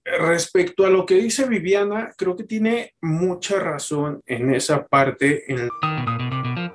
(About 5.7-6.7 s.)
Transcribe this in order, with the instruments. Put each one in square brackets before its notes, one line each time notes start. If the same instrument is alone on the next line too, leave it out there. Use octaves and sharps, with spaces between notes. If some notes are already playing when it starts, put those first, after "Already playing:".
Already playing: [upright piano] D6
[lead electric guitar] D#3 [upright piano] D#6
[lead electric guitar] B2
[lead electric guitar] A#2 [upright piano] D#6
[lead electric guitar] B2
[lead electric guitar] C3 [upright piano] D6
[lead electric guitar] B2
F3